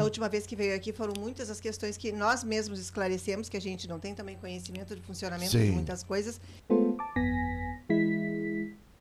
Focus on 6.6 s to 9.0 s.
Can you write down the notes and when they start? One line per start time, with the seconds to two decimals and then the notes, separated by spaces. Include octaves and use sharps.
6.70 G#3 A3 B3 F4 A4 C5
6.99 A5 D6
7.16 G1 F2 B3 G#5 A#6 B6
7.89 E3 G#3 E4 B6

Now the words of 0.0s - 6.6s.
Da última vez que veio aqui foram muitas as questões que nós mesmos esclarecemos, que a gente não tem também conhecimento de funcionamento Sim. de muitas coisas.